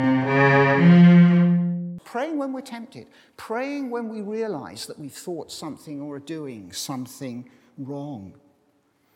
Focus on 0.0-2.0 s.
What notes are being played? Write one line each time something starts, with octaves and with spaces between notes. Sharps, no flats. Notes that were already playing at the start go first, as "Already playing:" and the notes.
Already playing: C3
C#3
F3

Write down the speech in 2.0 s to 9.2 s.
praying when we're tempted, praying when we realize that we've thought something or are doing something wrong.